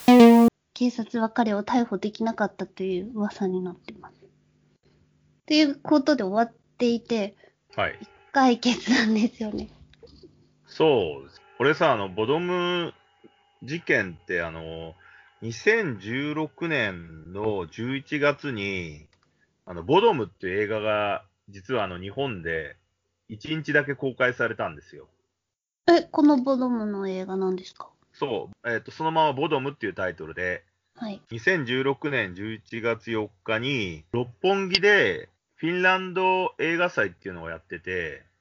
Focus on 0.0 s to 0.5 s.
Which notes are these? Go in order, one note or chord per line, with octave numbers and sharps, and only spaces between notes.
B3
A#3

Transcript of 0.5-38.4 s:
警察は彼を逮捕できなかったという噂になってます。っていうことで終わっていて、はい。解決なんですよね。そうです。俺さ、あの、ボドム事件って、あの、2016年の11月に、あの、ボドムっていう映画が、実はあの、日本で 1日だけ公開されたんですよ。え、このボドムの映画なんですか？そう。えっ、と、そのままボドムっていうタイトルで、はい。2016年11月4日に、六本木でフィンランド映画祭っていうのをやってて、